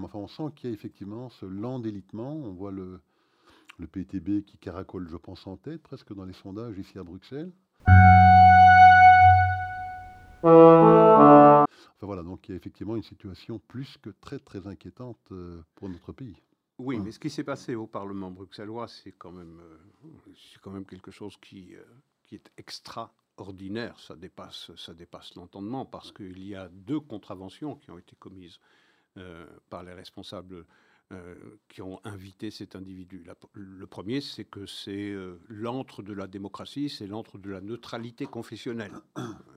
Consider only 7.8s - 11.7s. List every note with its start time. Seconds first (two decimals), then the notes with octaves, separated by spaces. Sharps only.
7.88 F#2 F#5
10.44 E3
10.82 A3
11.17 D3